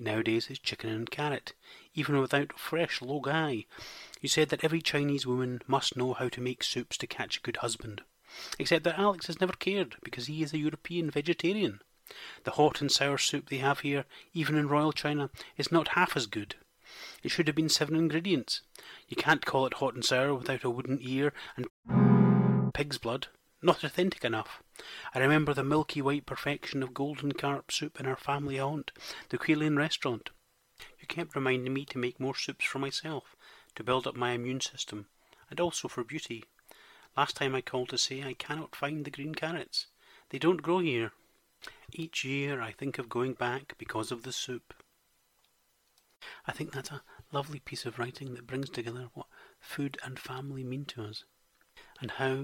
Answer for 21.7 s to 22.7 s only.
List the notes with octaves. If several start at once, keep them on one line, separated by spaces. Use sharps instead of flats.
C3 F3 G3 G#3 A#3 B3